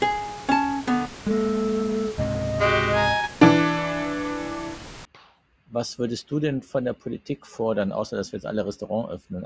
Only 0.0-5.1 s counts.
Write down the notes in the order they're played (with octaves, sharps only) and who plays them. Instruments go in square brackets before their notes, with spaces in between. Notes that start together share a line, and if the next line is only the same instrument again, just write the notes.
[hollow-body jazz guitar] G#4
C#4 A5
D3 B3
[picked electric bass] G#3 A#3 [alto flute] A4
[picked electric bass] C#2 G#2 C3 [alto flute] D#5
[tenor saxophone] G#3 [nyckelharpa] F#4 G4
[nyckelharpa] G#5 A#5
[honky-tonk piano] E3 D4